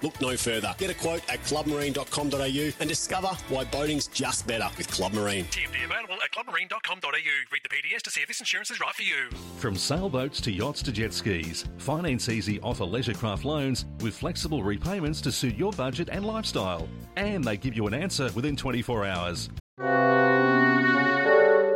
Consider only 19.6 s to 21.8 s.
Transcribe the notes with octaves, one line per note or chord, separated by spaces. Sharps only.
C3 F#4 B4 F5
B3 C#4
C#3
G3 G#4 A4 C#5